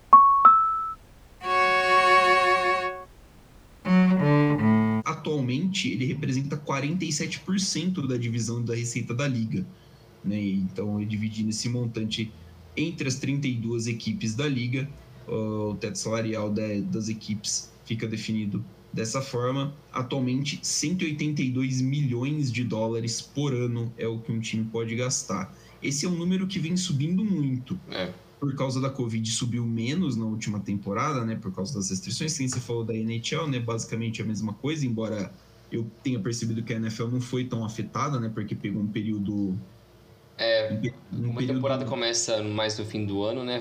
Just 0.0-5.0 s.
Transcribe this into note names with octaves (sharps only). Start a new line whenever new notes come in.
C#6
E6
F#4 C#5
F#3
D3
A2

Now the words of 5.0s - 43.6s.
Atualmente, ele representa 47% da divisão da receita da liga. Né? Então, dividindo esse montante entre as 32 equipes da liga. O teto salarial das equipes fica definido dessa forma. Atualmente, 182 milhões de dólares por ano é o que um time pode gastar. Esse é um número que vem subindo muito. É. Por causa da Covid, subiu menos na última temporada, né? Por causa das restrições. Quem você falou da NHL, né? Basicamente a mesma coisa, embora eu tenha percebido que a NFL não foi tão afetada, né? Porque pegou um período é, um uma período... temporada começa mais no fim do ano, né?